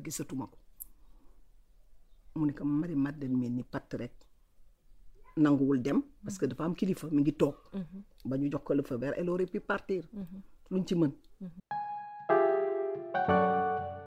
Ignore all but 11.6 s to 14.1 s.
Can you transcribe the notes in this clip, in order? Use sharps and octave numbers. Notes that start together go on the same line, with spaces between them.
G#5
F4 G4 G#4 E5
C#5 F#5 G5
F#2 A4 D5 F#5 C#6 F#6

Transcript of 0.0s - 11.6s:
gisatuma ko. Mu ne ko Marie Madeleine mel ni patt rek. Nanguwul dem parce que dafa am kilifa mi ngi toog. Ba ñu jox ko le feu vert elle aurait pu partir luñ ci mën